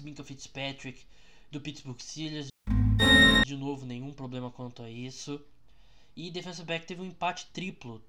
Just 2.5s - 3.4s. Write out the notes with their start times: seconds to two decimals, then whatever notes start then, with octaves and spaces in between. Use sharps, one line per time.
2.67 G#1 B3
3.00 D#1 A3 C4 C#4 A#6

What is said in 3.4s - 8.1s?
De novo, nenhum problema quanto a isso. E defensive back teve um empate triplo.